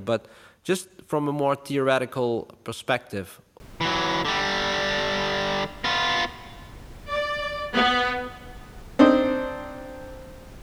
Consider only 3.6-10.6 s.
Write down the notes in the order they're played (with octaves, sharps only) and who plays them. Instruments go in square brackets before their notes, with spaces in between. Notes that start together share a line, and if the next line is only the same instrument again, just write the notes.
[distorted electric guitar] E3 F#3
D3 G3
B3 F4
[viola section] D5
B3
[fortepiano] C4 D4 D#4 C5